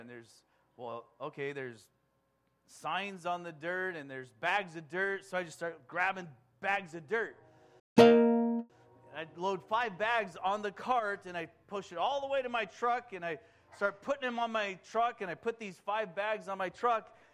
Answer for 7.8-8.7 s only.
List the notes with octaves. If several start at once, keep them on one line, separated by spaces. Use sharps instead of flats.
A#3 A#4 D#5 F5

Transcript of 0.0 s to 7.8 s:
And there's, well, okay, there's signs on the dirt and there's bags of dirt. So I just start grabbing bags of dirt.